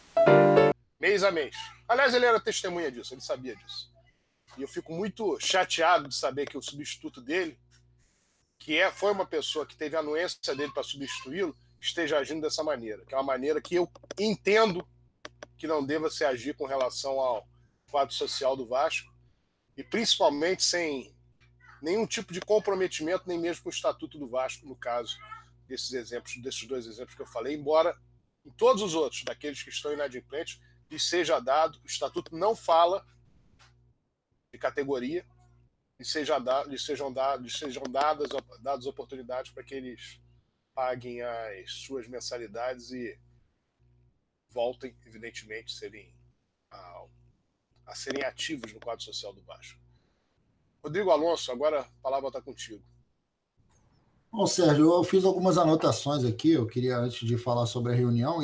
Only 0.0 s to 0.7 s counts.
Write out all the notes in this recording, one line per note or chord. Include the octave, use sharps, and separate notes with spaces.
E5
D3 G3 D4 F4 A#4 D5
A4 C#5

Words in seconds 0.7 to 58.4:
mês a mês. Aliás, ele era testemunha disso, ele sabia disso. E eu fico muito chateado de saber que o substituto dele, que é, foi uma pessoa que teve a anuência dele para substituí-lo, esteja agindo dessa maneira, que é uma maneira que eu entendo que não deva se agir com relação ao quadro social do Vasco, e principalmente sem nenhum tipo de comprometimento, nem mesmo com o Estatuto do Vasco, no caso desses exemplos, desses dois exemplos que eu falei, embora em todos os outros, daqueles que estão inadimplentes, lhes seja dado, o Estatuto não fala de categoria, e seja dado, lhes sejam, dado, lhes sejam dadas, dadas oportunidades para que eles paguem as suas mensalidades e voltem, evidentemente, serem, a, a serem ativos no quadro social do Vasco. Rodrigo Alonso, agora a palavra está contigo. Bom, Sérgio, eu fiz algumas anotações aqui, eu queria, antes de falar sobre a reunião,